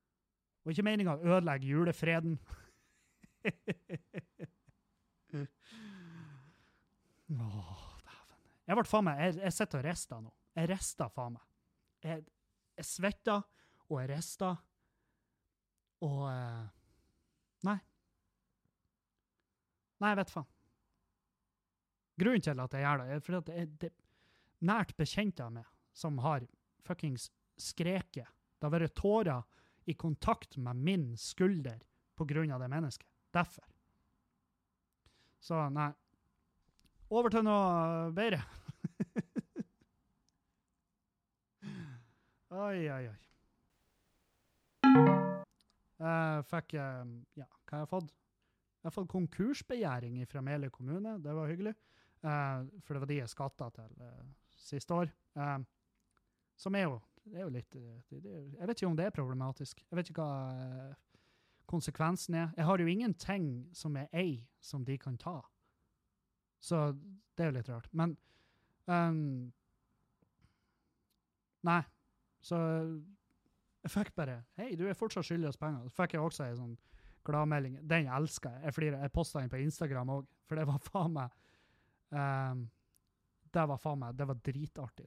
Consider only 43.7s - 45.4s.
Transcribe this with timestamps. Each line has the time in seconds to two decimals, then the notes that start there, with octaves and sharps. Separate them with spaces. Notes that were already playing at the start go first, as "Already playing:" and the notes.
44.84 C4
44.95 D3
45.07 F#3